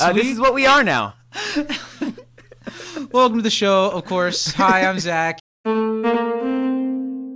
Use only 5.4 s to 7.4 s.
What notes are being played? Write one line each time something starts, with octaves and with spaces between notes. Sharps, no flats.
A3
A#3
C4